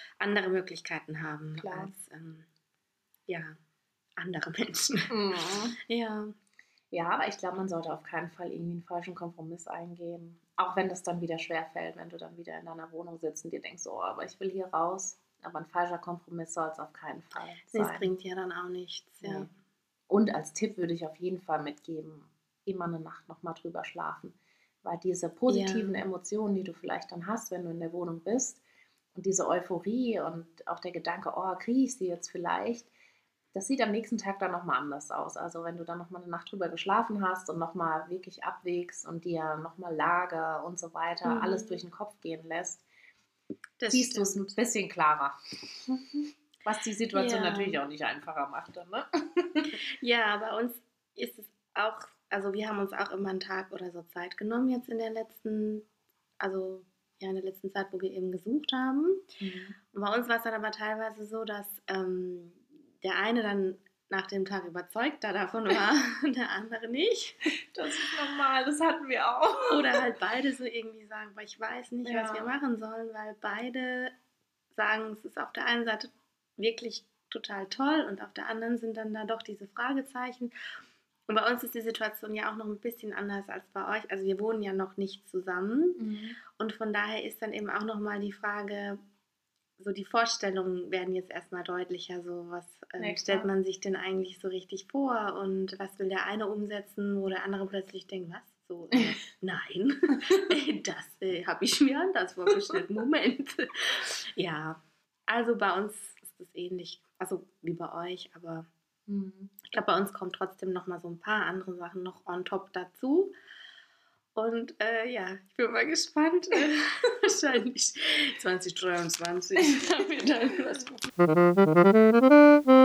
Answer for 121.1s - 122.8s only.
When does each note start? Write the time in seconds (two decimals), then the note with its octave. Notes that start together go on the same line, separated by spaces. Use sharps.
121.19 F3
121.27 D#3
121.35 F3
121.56 G3
121.66 D#3
121.75 F3
121.84 G3
121.93 A3
122.12 A#3
122.21 C4
122.30 D4
122.67 C4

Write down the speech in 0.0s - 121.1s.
andere Möglichkeiten haben Klar. als ähm, ja, andere Menschen. ja. Ja, aber ich glaube, man sollte auf keinen Fall irgendwie einen falschen Kompromiss eingehen. Auch wenn das dann wieder schwerfällt, wenn du dann wieder in deiner Wohnung sitzt und dir denkst, oh, aber ich will hier raus. Aber ein falscher Kompromiss soll es auf keinen Fall Nee, es sein. bringt ja dann auch nichts. Ja. Nee. Und als Tipp würde ich auf jeden Fall mitgeben, immer eine Nacht nochmal drüber schlafen. Weil diese positiven Ja. Emotionen, die du vielleicht dann hast, wenn du in der Wohnung bist, Und diese Euphorie und auch der Gedanke, oh, kriege ich sie jetzt vielleicht, das sieht am nächsten Tag dann nochmal anders aus. Also wenn du dann nochmal eine Nacht drüber geschlafen hast und nochmal wirklich abwägst und dir nochmal Lager und so weiter Mhm. alles durch den Kopf gehen lässt, Das siehst du es ein bisschen klarer. Was die Situation Ja. natürlich auch nicht einfacher macht. Dann, ne? Ja, bei uns ist es auch, also wir haben uns auch immer einen Tag oder so Zeit genommen jetzt in der letzten, also ja, in der letzten Zeit, wo wir eben gesucht haben. Und bei uns war es dann aber teilweise so, dass ähm, der eine dann nach dem Tag überzeugter davon war und der andere nicht. Das ist normal, das hatten wir auch. Oder halt beide so irgendwie sagen, weil ich weiß nicht, Ja. was wir machen sollen, weil beide sagen, es ist auf der einen Seite wirklich total toll und auf der anderen sind dann da doch diese Fragezeichen. Und bei uns ist die Situation ja auch noch ein bisschen anders als bei euch. Also wir wohnen ja noch nicht zusammen und von daher ist dann eben auch noch mal die Frage, so die Vorstellungen werden jetzt erstmal deutlicher. So was äh, stellt man sich denn eigentlich so richtig vor und was will der eine umsetzen, wo der andere plötzlich denkt, was? So, äh, nein, das äh, habe ich mir anders vorgestellt. Moment. ja, also bei uns ist es ähnlich, also wie bei euch, aber Mhm. ich glaube, bei uns kommt trotzdem noch mal so ein paar andere Sachen noch on top dazu. Und äh, ja, ich bin mal gespannt. Wahrscheinlich 2023 wird dann was